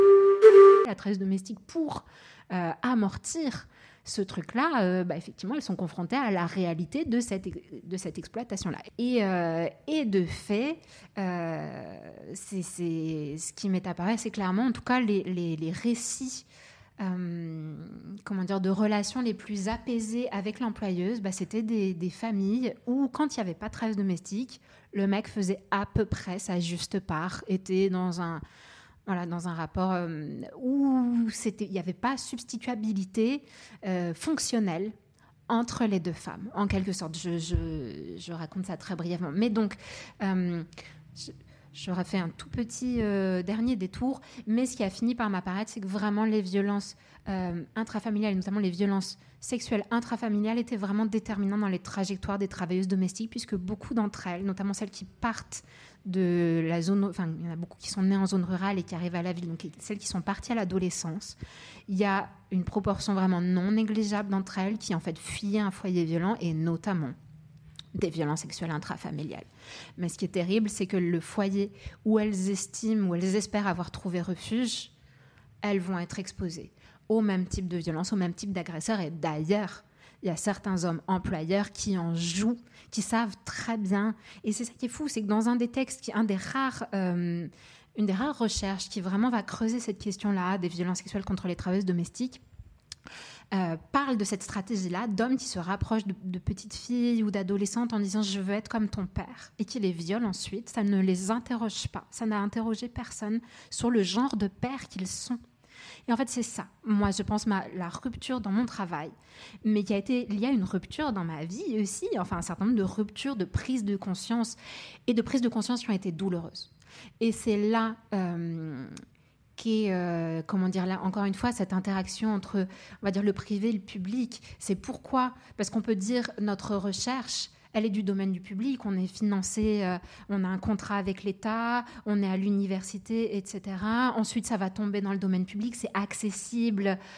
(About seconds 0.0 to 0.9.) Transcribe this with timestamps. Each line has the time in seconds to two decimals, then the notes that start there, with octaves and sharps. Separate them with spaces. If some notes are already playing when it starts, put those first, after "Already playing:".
Already playing: G4
0.42 A4
0.52 G4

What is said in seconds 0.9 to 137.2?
la tresse domestique pour euh, amortir ce truc-là, euh, bah, effectivement, elles sont confrontées à la réalité de cette, exploitation-là. Et, euh, et de fait, euh, c'est, ce qui m'est apparu, c'est clairement, en tout cas, les, récits comment dire, de relations les plus apaisées avec l'employeuse, bah, c'était des, des, familles où, quand il n'y avait pas de trêve domestique, le mec faisait à peu près sa juste part, était dans un dans un rapport euh, où il n'y avait pas substituabilité euh, fonctionnelle entre les deux femmes, en quelque sorte. Je raconte ça très brièvement. Mais donc, euh, J'aurais fait un tout petit euh, dernier détour, mais ce qui a fini par m'apparaître, c'est que vraiment les violences euh, intrafamiliales, notamment les violences sexuelles intrafamiliales, étaient vraiment déterminantes dans les trajectoires des travailleuses domestiques, puisque beaucoup d'entre elles, notamment celles qui partent de la zone, enfin, il y en a beaucoup qui sont nées en zone rurale et qui arrivent à la ville, donc celles qui sont parties à l'adolescence, il y a une proportion vraiment non négligeable d'entre elles qui en fait fuyaient un foyer violent et notamment des violences sexuelles intrafamiliales. Mais ce qui est terrible, c'est que le foyer où elles estiment, où elles espèrent avoir trouvé refuge, elles vont être exposées au même type de violence, au même type d'agresseur. Et d'ailleurs, il y a certains hommes employeurs qui en jouent, qui savent très bien. Et c'est ça qui est fou, c'est que dans un des textes, qui, un des rares, euh, une des rares recherches qui vraiment va creuser cette question-là des violences sexuelles contre les travailleuses domestiques, euh, parle de cette stratégie-là d'hommes qui se rapprochent de, petites filles ou d'adolescentes en disant je veux être comme ton père et qui les violent ensuite. Ça ne les interroge pas. Ça n'a interrogé personne sur le genre de père qu'ils sont. Et en fait, c'est ça. Moi, je pense ma, la rupture dans mon travail, mais qui a été, il y a une rupture dans ma vie aussi, enfin un certain nombre de ruptures de prise de conscience et de prise de conscience qui ont été douloureuses. Et c'est là euh, qui est, euh, comment dire là, encore une fois, cette interaction entre, on va dire, le privé et le public. C'est pourquoi, parce qu'on peut dire notre recherche, elle est du domaine du public, on est financé, euh, on a un contrat avec l'État, on est à l'université, etc. Ensuite, ça va tomber dans le domaine public, c'est accessible,